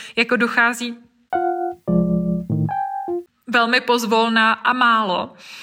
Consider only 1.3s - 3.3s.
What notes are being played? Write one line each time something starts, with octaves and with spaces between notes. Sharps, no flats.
F4 F5 F#5
C2 F3 G#3 D5
A2 D#3
G5 G#5
F4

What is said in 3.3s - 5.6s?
velmi pozvolna a málo.